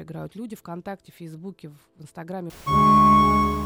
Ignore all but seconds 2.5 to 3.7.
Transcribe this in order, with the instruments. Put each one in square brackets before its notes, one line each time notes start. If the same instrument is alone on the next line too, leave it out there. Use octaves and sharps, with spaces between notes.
[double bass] D2 G#3 [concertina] C#6